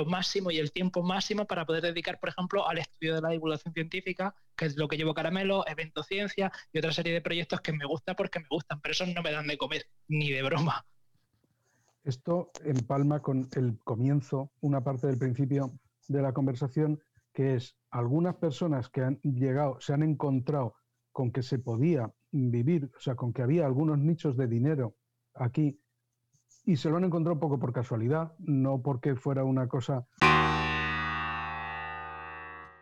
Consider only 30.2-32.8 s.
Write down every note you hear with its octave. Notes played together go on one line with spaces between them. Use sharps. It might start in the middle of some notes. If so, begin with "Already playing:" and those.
D#2 F#4 C6 D7 D#7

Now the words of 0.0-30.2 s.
máximo y el tiempo máximo para poder dedicar, por ejemplo, al estudio de la divulgación científica, que es lo que llevo caramelo, evento ciencia y otra serie de proyectos que me gusta porque me gustan, pero esos no me dan de comer, ni de broma. Esto empalma con el comienzo, una parte del principio de la conversación, que es algunas personas que han llegado, se han encontrado con que se podía vivir, o sea, con que había algunos nichos de dinero aquí y se lo han encontrado un poco por casualidad, no porque fuera una cosa